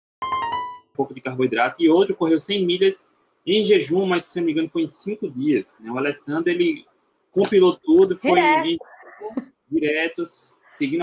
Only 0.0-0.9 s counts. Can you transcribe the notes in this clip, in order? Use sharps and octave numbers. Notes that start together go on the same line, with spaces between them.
C6
C6
A#5
B5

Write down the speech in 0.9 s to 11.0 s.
pouco de carboidrato, e outro correu 100 milhas em jejum, mas se não me engano foi em cinco dias. Né? O Alessandro, ele compilou tudo, foi em, diretos, seguindo